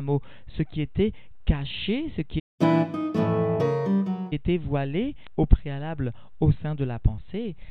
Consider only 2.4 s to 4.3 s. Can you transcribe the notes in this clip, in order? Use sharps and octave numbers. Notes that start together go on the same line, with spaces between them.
A#2 E3 D4 E4
D#4
F2 A2 C3 E3 A3
C#3 A#4
G3
F#3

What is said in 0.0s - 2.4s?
mot, ce qui était caché, ce qui